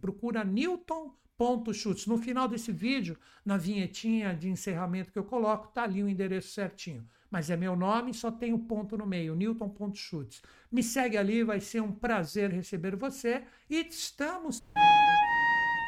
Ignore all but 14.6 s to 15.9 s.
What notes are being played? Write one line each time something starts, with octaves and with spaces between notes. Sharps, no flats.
G#5
A#5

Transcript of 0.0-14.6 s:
Procura Newton ponto chutes. No final desse vídeo, na vinhetinha de encerramento que eu coloco, tá ali o endereço certinho. Mas é meu nome, só tem o um ponto no meio, Newton ponto chutes. Me segue ali, vai ser um prazer receber você. E estamos